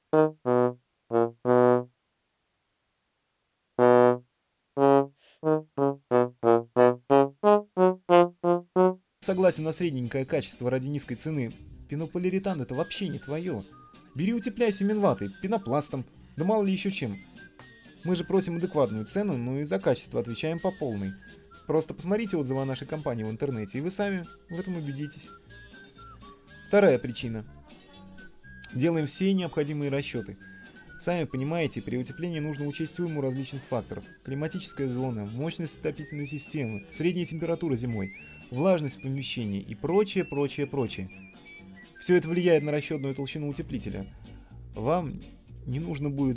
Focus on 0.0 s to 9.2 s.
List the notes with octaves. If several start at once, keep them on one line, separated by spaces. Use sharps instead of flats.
D#3
B2
A#2
B2
B2
C#3
D#3
C#3
B2
A#2
B2
C#3
G#3
F#3
F3
F3
F#3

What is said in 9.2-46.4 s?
согласен на средненькое качество ради низкой цены, пенополиуретан это вообще не твое. Бери утепляй семенватой, пенопластом, да мало ли еще чем. Мы же просим адекватную цену, но и за качество отвечаем по полной. Просто посмотрите отзывы о нашей компании в интернете, и вы сами в этом убедитесь. Вторая причина. Делаем все необходимые расчеты. Сами понимаете, при утеплении нужно учесть уйму различных факторов. Климатическая зона, мощность отопительной системы, средняя температура зимой, влажность в и прочее, прочее, прочее. Все это влияет на расчетную толщину утеплителя. Вам не нужно будет